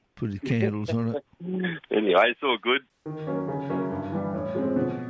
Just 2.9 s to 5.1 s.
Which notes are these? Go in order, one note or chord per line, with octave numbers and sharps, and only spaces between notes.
D#3
F#3 A#3 C#4
C#3
F#3 A#3 C#4 E4
G2
E3 G3
A2
F3 G#3 C4
B2